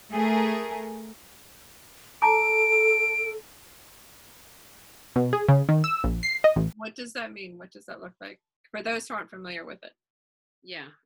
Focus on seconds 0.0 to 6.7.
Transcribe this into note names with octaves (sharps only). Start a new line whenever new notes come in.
A3 G#4 A#4
A4 A5 A#5 D6 D7
B2
G#4
C#3
D#3
E6
A#1
C7
D#5
A1